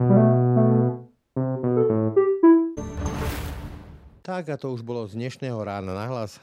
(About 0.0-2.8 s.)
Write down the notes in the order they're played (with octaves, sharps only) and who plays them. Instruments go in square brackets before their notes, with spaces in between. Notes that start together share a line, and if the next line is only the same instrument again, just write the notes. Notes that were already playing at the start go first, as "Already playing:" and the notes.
Already playing: [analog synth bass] B2
[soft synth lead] G3
A3
A3
[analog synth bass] C3
B2
[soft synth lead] A4
[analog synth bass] A2
[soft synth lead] G4
E4